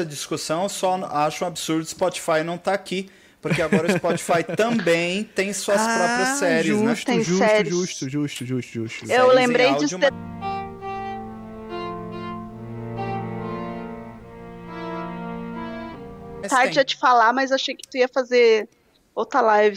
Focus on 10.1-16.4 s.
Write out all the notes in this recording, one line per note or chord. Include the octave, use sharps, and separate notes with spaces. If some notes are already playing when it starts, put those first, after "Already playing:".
Already playing: G2 F3 A#3
G4
A2 F3 A3 G4
F4
F4
A#2 F3 A3
G4
F4
A#2 F3 A#3
E4
E4
E2 C#3 G3 A#3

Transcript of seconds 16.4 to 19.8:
de tarde tem. ia te falar, mas achei que tu ia fazer outra live